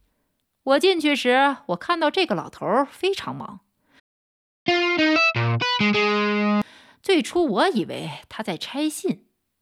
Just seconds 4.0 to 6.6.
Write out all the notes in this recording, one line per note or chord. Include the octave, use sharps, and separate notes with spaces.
F4
D#4
E5
A#2
B4
G#3
G#3